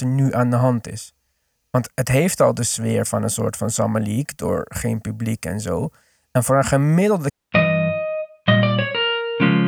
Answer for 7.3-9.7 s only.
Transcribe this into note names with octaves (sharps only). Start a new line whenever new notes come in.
G2 E3 D#5
A#2 G3 D#5
D5
C#5
A#4
C#3 F3 G#3 C#4